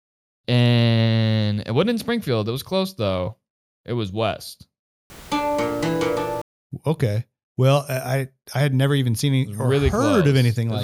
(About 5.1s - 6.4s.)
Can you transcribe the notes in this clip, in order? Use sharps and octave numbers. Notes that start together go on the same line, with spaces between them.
D4
A#2
E3
A#2
D4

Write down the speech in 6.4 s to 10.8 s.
Okay. Well, I I had never even seen any, or really heard close. of anything like that.